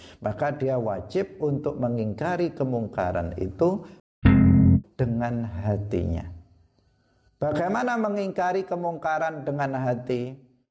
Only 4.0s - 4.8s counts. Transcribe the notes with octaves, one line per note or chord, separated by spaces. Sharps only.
F1 F#2 G#3 C4